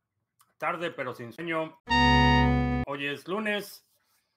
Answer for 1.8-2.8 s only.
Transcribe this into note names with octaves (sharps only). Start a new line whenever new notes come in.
C#2 B3 A#5